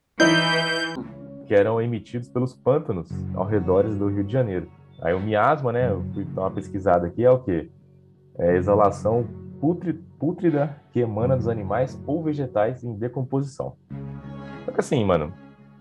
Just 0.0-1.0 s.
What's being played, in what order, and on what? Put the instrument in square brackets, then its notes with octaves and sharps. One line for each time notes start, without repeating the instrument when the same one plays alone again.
[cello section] E3 [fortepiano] D#4 E4 [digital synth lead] G6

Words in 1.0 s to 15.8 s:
que eram emitidos pelos pântanos ao redor do Rio de Janeiro. Aí o miasma, né, eu fui dar uma pesquisada aqui, é o quê? é exalação pútrida que emana dos animais ou vegetais em decomposição. Só que assim, mano,